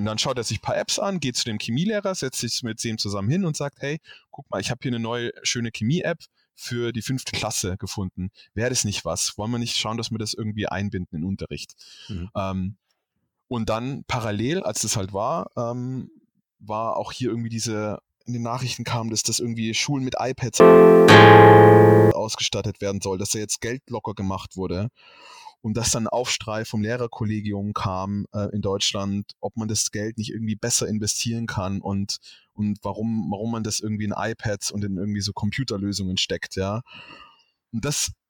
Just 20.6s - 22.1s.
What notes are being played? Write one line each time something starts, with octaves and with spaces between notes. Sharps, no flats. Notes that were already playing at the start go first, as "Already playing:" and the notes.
Already playing: F3 A3 C4 G4
A2 F3 G#3